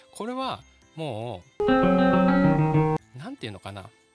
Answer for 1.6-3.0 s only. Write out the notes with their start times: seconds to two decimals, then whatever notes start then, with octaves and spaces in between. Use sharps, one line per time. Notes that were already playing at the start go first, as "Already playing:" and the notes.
Already playing: G#4
1.68 C4
1.83 F#3
1.99 C4
2.13 F#3
2.28 C#4
2.44 D#3
2.58 D#3
2.74 D#3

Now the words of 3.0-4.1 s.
う、何て言うのかな、